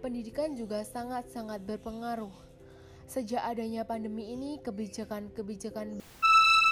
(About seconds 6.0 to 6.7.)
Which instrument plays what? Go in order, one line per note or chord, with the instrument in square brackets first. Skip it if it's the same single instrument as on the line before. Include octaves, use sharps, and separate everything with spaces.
[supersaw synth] E6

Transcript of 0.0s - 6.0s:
pendidikan juga sangat-sangat berpengaruh. Sejak adanya pandemi ini, kebijakan-kebijakan